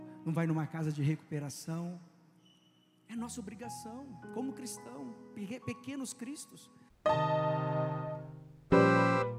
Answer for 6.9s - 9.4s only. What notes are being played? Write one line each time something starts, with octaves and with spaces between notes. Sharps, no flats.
C3 D#3 D#5 A5
A#2 F3 G3 C#4 G4 B4 C5 E6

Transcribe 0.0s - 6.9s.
não vai numa casa de recuperação. É nossa obrigação, como cristão, pequenos cristos,